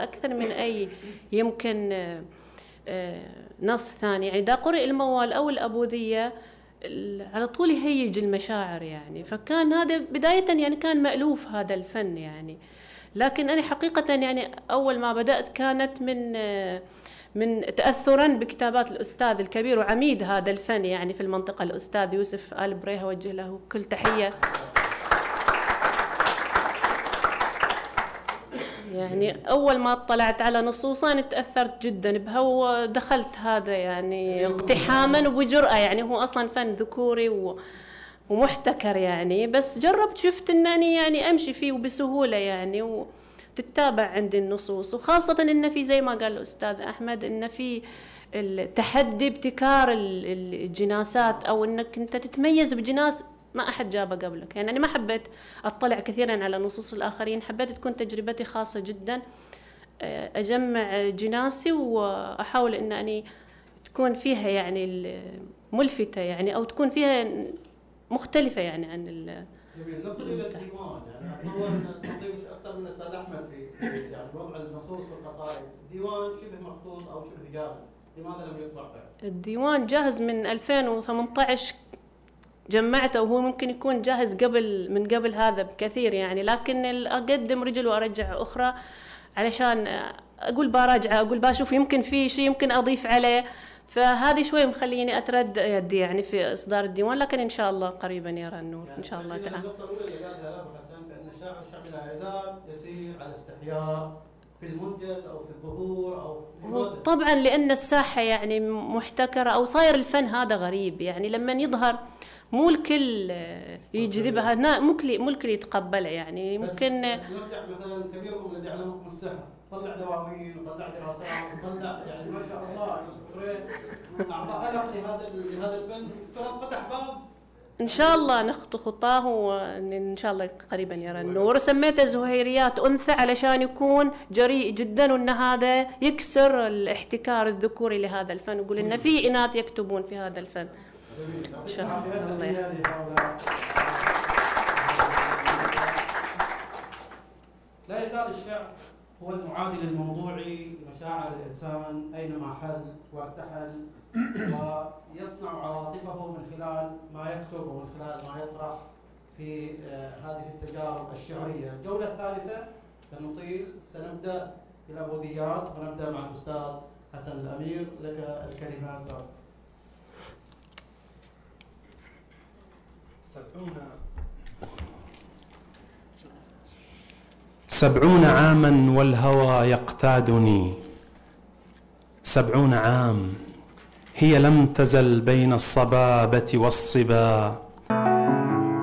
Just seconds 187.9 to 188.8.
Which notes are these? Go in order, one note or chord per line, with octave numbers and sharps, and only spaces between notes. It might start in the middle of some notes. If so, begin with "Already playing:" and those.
Already playing: B2 A3 B4
F#4
C#3
A2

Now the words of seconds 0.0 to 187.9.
أكثر من أي يمكن نص ثاني. يعني إذا قرئ الموال أو الأبوذية ال- على طول يهيج المشاعر يعني. فكان هذا بداية يعني كان مألوف هذا الفن يعني. لكن أنا حقيقة يعني أول ما بدأت كانت من من تأثرا بكتابات الأستاذ الكبير وعميد هذا الفن يعني في المنطقة. الأستاذ يوسف آل بريه أوجه له كل تحية. يعني أول ما اطلعت على نصوصا تأثرت جدا بها ودخلت هذا يعني اقتحاما وبجرأة يعني هو أصلا فن ذكوري و ومحتكر يعني. بس جربت شفت انني يعني أمشي فيه وبسهولة يعني وتتابع عندي النصوص. وخاصة إن في زي ما قال الأستاذ أحمد إن في التحدي ابتكار ال- ال- الجناسات أو إنك أنت تتميز بجناس ما أحد جابه قبلك. يعني أنا ما حبيت أطلع كثيرا على نصوص الآخرين حبيت تكون تجربتي خاصة جدا. آه، أجمع جناسي وأحاول إن أني تكون فيها يعني ملفته يعني أو تكون فيها مختلفة يعني عن ال- جميل نصل إلى الديوان يعني أتصور إن مش أكثر من الاستاذ أحمد في يعني وضع النصوص والقصائد، الديوان شبه مخطوط أو شبه جاهز، لماذا لم يطبع بعد؟ الديوان جاهز من 2018 جمعته وهو ممكن يكون جاهز قبل من قبل هذا بكثير يعني لكن أقدم رجل وأرجع أخرى علشان أقول براجعه أقول بشوف يمكن في شيء يمكن أضيف عليه. فهذه شوي مخليني أتردد يعني في إصدار الديوان لكن إن شاء الله قريبا يرى النور إن شاء الله يعني تعالى. النقطة الأولى اللي قالها أبو حسن بأن الشاعر الشعبي لا يزال يسير على استحياء في المنجز أو في الظهور أو في. طبعا لأن الساحة يعني محتكرة أو صاير الفن هذا غريب. يعني لما يظهر مو الكل آه، يجذبها. مو الكل مو الكل يتقبله يعني بس ممكن آه، نرجع مثلا كبيركم الذي علمكم السحر. طلع دواوين وطلع دراسات وطلع يعني ما شاء الله يوسف اعطى الم لهذا لهذا الفن. افترض فتح باب. إن شاء الله نخطو خطاه وإن شاء الله قريبا يرى النور. سميته زهيريات أنثى علشان يكون جريء جدا وإن هذا يكسر الاحتكار الذكوري لهذا الفن. ويقول إن في إناث يكتبون في هذا الفن. الله. لا يزال الشعر هو المعادل الموضوعي لمشاعر الإنسان أينما حل وارتحل ويصنع عواطفه من خلال ما يكتب ومن خلال ما يطرح في آه، هذه التجارب الشعرية، الجولة الثالثة سنطيل سنبدأ بالأبوذيات ونبدأ مع الأستاذ حسن الأمير لك الكلمة أستاذ. سبعون سبعون عاما والهوى يقتادني. سبعون عام هي لم تزل بين الصبابة والصبا.